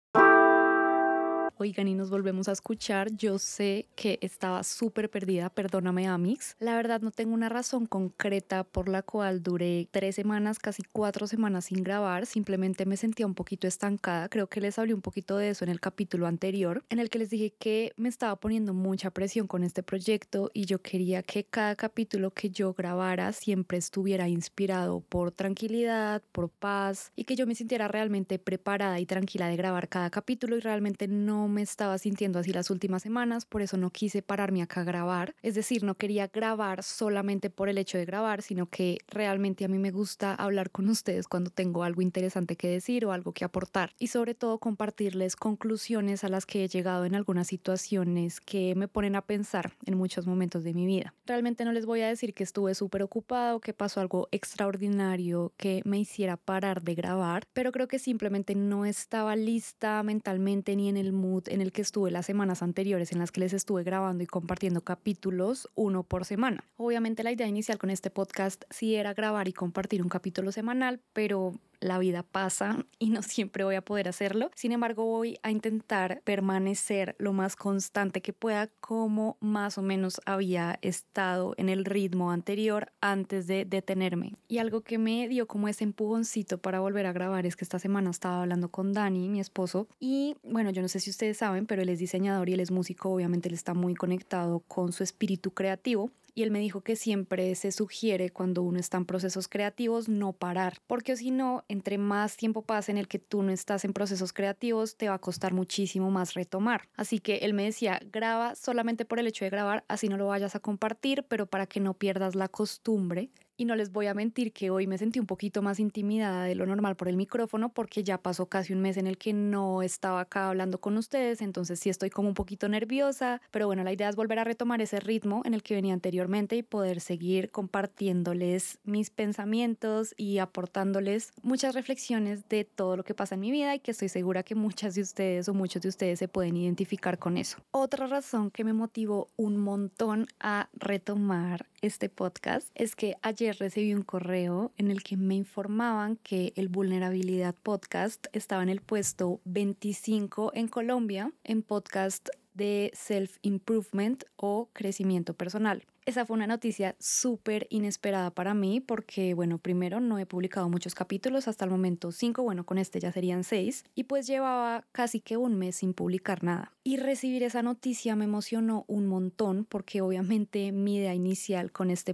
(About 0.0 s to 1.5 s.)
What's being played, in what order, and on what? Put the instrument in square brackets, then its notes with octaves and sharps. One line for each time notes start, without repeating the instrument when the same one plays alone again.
[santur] A3 C4 E4 G4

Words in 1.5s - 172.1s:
Oigan, y nos volvemos a escuchar. Yo sé que estaba súper perdida, perdóname Amix. La verdad no tengo una razón concreta por la cual duré tres semanas, casi cuatro semanas sin grabar. Simplemente me sentía un poquito estancada. Creo que les hablé un poquito de eso en el capítulo anterior, en el que les dije que me estaba poniendo mucha presión con este proyecto y yo quería que cada capítulo que yo grabara siempre estuviera inspirado por tranquilidad, por paz y que yo me sintiera realmente preparada y tranquila grabar cada capítulo y realmente no me estaba sintiendo así las últimas semanas, por eso no quise pararme acá a grabar. Es decir, no quería grabar solamente por el hecho de grabar, sino que realmente a mí me gusta hablar con ustedes cuando tengo algo interesante que decir o algo que aportar y sobre todo compartirles conclusiones a las que he llegado en algunas situaciones que me ponen a pensar en muchos momentos de mi vida. Realmente no les voy a decir que estuve súper ocupado, que pasó algo extraordinario que me hiciera parar de grabar, pero creo que simplemente no estaba lista mentalmente ni en el mood en el que estuve las semanas anteriores en las que les estuve grabando y compartiendo capítulos uno por semana. Obviamente la idea inicial con este podcast sí era grabar y compartir un capítulo semanal, pero la vida pasa y no siempre voy a poder hacerlo. Sin embargo, voy a intentar permanecer lo más constante que pueda como más o menos había estado en el ritmo anterior antes de detenerme. Y algo que me dio como ese empujoncito para volver a grabar es que esta semana estaba hablando con Dani, mi esposo, y bueno, yo no sé si ustedes saben, pero él es diseñador y él es músico, obviamente él está muy conectado con su espíritu creativo y él me dijo que siempre se sugiere cuando uno está en procesos creativos no parar, porque si no, entre más tiempo pase en el que tú no estás en procesos creativos, te va a costar muchísimo más retomar. Así que él me decía, graba solamente por el hecho de grabar, así no lo vayas a compartir, pero para que no pierdas la costumbre y no les voy a mentir que hoy me sentí un poquito más intimidada de lo normal por el micrófono porque ya pasó casi un mes en el que no estaba acá hablando con ustedes, entonces sí estoy como un poquito nerviosa, pero bueno, la idea es volver a retomar ese ritmo en el que venía anteriormente y poder seguir compartiéndoles mis pensamientos y aportándoles muchas reflexiones de todo lo que pasa en mi vida y que estoy segura que muchas de ustedes o muchos de ustedes se pueden identificar con eso. Otra razón que me motivó un montón a retomar este podcast es que ayer recibí un correo en el que me informaban que el Vulnerabilidad Podcast estaba en el puesto 25 en Colombia en podcast de self-improvement o crecimiento personal. Esa fue una noticia súper inesperada para mí porque, bueno, primero no he publicado muchos capítulos, hasta el momento cinco, bueno, con este ya serían seis, y pues llevaba casi que un mes sin publicar nada. Y recibir esa noticia me emocionó un montón porque obviamente mi idea inicial con este